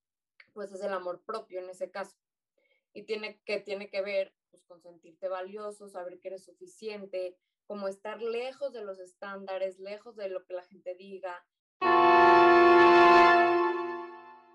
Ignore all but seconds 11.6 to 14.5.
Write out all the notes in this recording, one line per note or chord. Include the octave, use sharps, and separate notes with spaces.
B2 F4 F#4 A4 A5